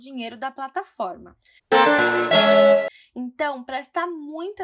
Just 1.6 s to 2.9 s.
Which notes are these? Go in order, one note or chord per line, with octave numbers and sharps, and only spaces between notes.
A#3 C4 A4
D4
A#2
G#3 C#4 E5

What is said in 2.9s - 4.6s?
Então, presta muita